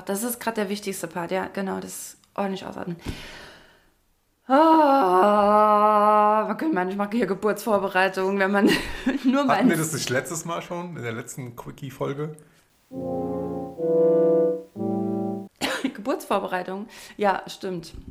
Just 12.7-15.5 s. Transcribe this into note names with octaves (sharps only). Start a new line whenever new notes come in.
F2 A#2 C#3 C4
E3 F#3 D4 E4 F4 B4
A2 G3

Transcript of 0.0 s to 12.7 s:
Das ist gerade der wichtigste Part, ja, genau, das ordentlich ausatmen. Oh, man könnte manchmal hier Geburtsvorbereitung, wenn man nur mal. Hatten wir das nicht letztes Mal schon, in der letzten Quickie-Folge?